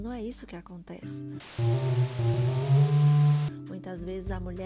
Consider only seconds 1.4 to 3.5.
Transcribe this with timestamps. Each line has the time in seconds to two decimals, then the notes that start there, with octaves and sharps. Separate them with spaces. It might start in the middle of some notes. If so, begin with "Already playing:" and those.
1.58 A#2
1.73 C3
1.89 B2
2.19 A#2
2.34 B2
2.48 C3
2.63 C#3
2.77 D3